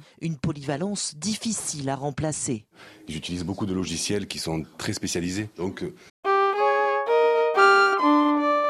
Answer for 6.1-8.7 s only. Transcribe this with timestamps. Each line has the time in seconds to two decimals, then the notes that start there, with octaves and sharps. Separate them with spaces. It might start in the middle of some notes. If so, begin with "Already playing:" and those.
6.25 G4
6.55 G#4 C#5
7.08 A#4 D#5
7.55 G4 F6
8.00 D4 C6
8.38 D5